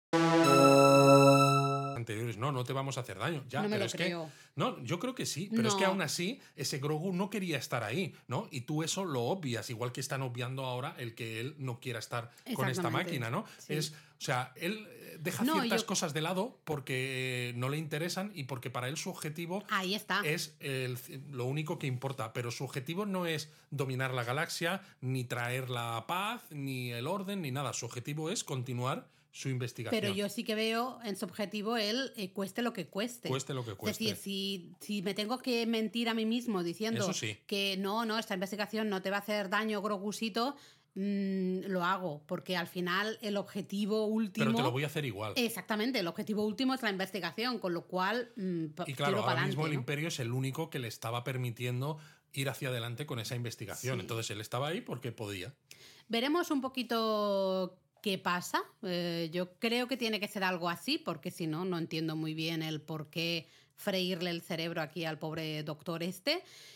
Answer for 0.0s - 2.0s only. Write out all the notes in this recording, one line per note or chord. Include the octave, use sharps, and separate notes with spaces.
E3
C#3 E6